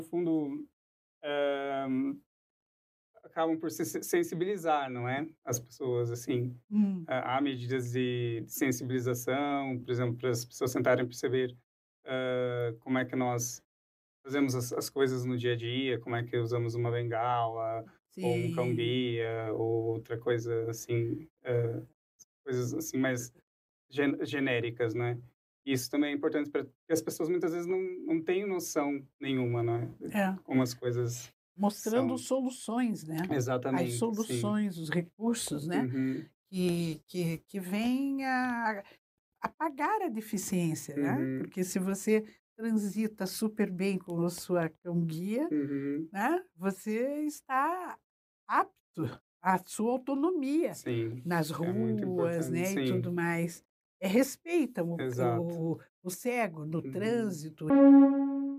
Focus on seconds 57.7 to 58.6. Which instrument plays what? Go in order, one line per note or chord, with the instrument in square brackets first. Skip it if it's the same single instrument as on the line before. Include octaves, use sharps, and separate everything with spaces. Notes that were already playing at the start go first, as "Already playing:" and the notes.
Already playing: [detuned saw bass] C#4